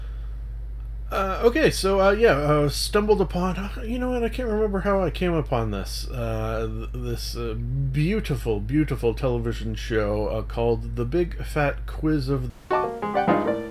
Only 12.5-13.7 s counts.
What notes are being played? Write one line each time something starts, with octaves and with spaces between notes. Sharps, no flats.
F#4 D#5 A5 D6
A#3
G#3
G4 D5 F#5 G5
G2 G#3 D#4 F4 D5 F5
A2 A#4 D5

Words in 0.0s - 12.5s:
Uh, okay, so uh, yeah, uh, stumbled upon. You know what? I can't remember how I came upon this. Uh, th- this uh, beautiful, beautiful television show uh, called "The Big Fat Quiz of